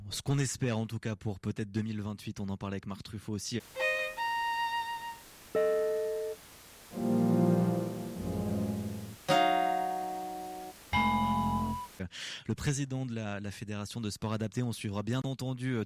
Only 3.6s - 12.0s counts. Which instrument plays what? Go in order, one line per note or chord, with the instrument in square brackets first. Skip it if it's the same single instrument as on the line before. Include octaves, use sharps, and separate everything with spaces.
[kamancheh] C5 D#5
A#5
[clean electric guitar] A4 D#5
[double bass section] A#2 E3 F3 G3 A#3
A1 F#2 F3 G#3
[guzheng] F#3 D#4 F5
[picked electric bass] F1 A3 [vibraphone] G#3 [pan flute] B5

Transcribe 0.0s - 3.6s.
ce qu'on espère en tout cas pour peut-être 2028. On en parlait avec Marc Truffaut aussi,